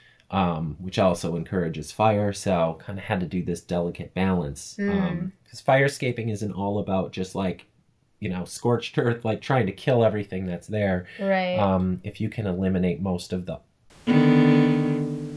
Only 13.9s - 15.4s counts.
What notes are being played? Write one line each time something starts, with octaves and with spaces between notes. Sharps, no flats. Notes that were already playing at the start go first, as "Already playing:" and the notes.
D3 D#3 B3